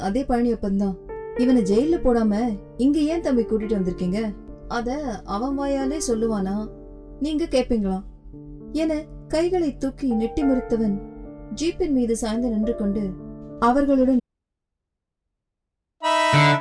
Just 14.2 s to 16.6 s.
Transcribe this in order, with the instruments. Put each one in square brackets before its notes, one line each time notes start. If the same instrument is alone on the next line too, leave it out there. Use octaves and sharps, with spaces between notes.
[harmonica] D#4 E5 B5
[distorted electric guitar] D3